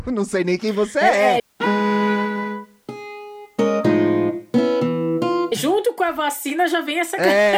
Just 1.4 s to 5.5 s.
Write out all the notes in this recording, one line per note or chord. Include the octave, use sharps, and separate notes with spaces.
G#3 B4
G#4
G#3 C#4 A#4 D#5
A2 F3 G#3 D#4 F4
B3 C#4 E4
E3
F4